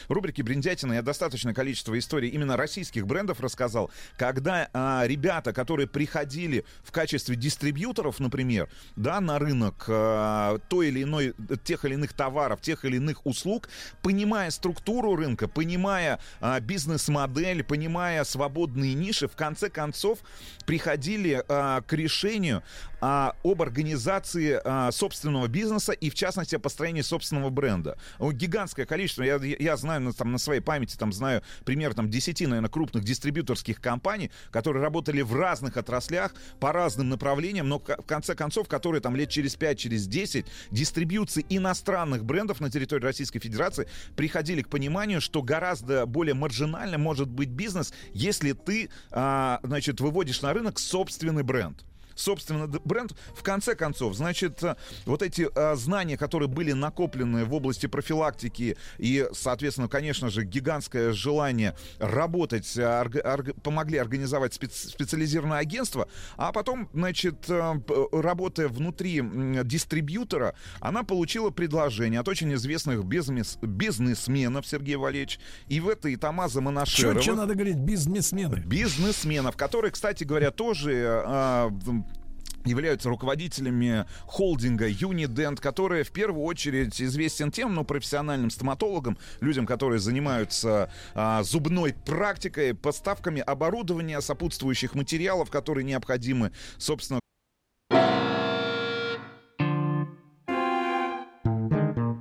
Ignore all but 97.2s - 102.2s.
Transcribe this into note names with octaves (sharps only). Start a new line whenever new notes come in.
A1 C3 A#4 E5 F#5
D3 F3
B3 C4 F4 F#4 C5 G5 G#5
A2
D3 D#3 G3 G#3
A#2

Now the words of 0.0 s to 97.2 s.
рубрики «Бриндятина» я достаточное количество количество историй именно российских брендов рассказал, когда а, ребята, которые приходили в качестве дистрибьюторов, например, да, на рынок а, той или иной, тех или иных товаров, тех или иных услуг, понимая структуру рынка, понимая а, бизнес-модель, понимая свободные ниши, в конце концов приходили а, к решению а, об организации а, собственного бизнеса и, в частности, о построении собственного бренда. Гигантское количество, я, я знаю ну, там, на своей памяти, там знаю пример там 10, наверное, крупных дистрибьюторских компаний, которые работали в разных отраслях, по разным направлениям, но в конце концов, которые там лет через 5, через 10 дистрибьюции иностранных брендов на территории Российской Федерации приходили к пониманию, что гораздо более маржинально может быть бизнес, если ты, а, значит, выводишь на рынок собственный бренд собственно, бренд. В конце концов, значит, э, вот эти а, знания, которые были накоплены в области профилактики и, соответственно, конечно же, гигантское желание работать, э, орг, орг, помогли организовать специ, специализированное агентство, а потом, значит, работая внутри дистрибьютора, она получила предложение от очень известных бизнес, бизнесменов, Сергей Валерьевич, и в этой Тамаза Монашерова. Что надо говорить, бизнесмены? Бизнесменов, которые, кстати говоря, тоже являются руководителями холдинга Unident, который в первую очередь известен тем, ну, профессиональным стоматологам, людям, которые занимаются а, зубной практикой, поставками оборудования, сопутствующих материалов, которые необходимы, собственно